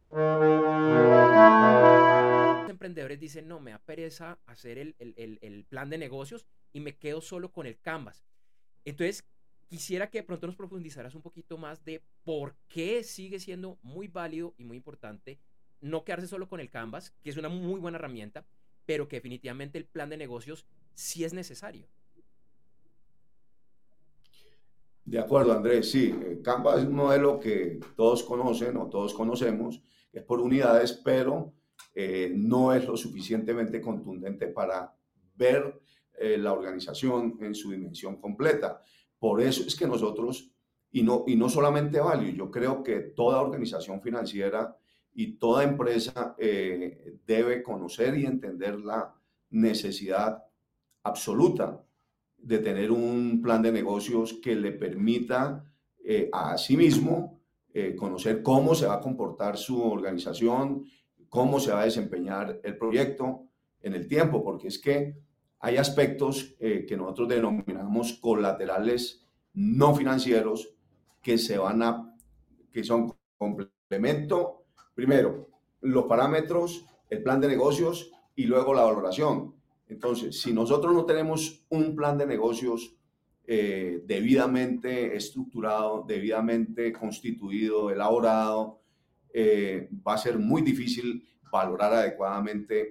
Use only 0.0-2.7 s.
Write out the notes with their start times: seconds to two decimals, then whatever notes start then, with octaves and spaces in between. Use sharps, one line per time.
0.13 D#3
0.38 D#3
0.62 D#3
0.87 B2
1.10 E4
1.35 A3
1.59 B2
1.82 E4
2.07 B2
2.31 E4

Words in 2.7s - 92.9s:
emprendedores dicen, no, me da hacer el, el, el, plan de negocios y me quedo solo con el Canvas. Entonces, quisiera que pronto nos profundizaras un poquito más de por qué sigue siendo muy válido y muy importante no quedarse solo con el Canvas, que es una muy buena herramienta, pero que definitivamente el plan de negocios sí es necesario. De acuerdo, Andrés, sí. Eh, Canvas es un modelo que todos conocen o todos conocemos, es por unidades, pero eh, no es lo suficientemente contundente para ver eh, la organización en su dimensión completa. Por eso es que nosotros, y no, y no solamente Value, yo creo que toda organización financiera y toda empresa debe conocer y entender la necesidad absoluta de tener un plan de negocios que le permita eh, a sí mismo eh, conocer cómo se va a comportar su organización, cómo se va a desempeñar el proyecto en el tiempo, porque es que hay aspectos eh, que nosotros denominamos colaterales no financieros que se van a, que son complemento, primero, los parámetros, el plan de negocios y luego la valoración. Entonces, si nosotros no tenemos un plan de negocios eh, debidamente estructurado, debidamente constituido, elaborado, eh, va a ser muy difícil valorar adecuadamente